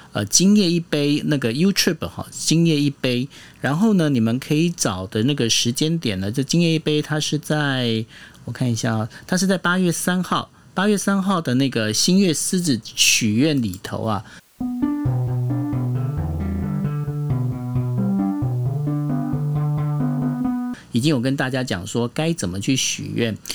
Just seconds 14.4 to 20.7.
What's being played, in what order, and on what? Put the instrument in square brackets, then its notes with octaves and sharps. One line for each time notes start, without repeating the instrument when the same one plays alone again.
[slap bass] B3
D4
B2
B2
D4
B2
D3
E2
G3
D3
D3
D3
B2
B2
B2
G3
D4
B2
D3
D4
B3
D3
D3
D3
B3
B3
B3